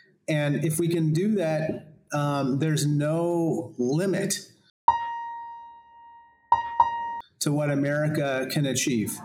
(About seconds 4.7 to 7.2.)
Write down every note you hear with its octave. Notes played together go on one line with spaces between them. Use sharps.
A#5
A#5
A#5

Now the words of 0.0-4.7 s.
And if we can do that, um, there's no limit